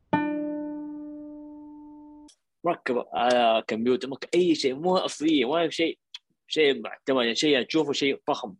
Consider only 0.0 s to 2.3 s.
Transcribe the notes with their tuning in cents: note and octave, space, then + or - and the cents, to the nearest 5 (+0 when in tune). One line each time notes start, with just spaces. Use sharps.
D4 +25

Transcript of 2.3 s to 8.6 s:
مركبة على كمبيوتر. أي شيء. مو أصلية. ولا شيء شيء معتمد. شيء يعني تشوفه شيء فخم.